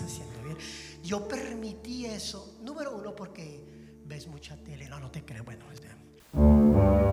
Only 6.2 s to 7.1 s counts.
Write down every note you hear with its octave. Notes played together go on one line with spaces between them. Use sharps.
D2
G2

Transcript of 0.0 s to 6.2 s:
haciendo bien. Yo permití eso, número uno, porque ves mucha tele. No, no te creo. Bueno,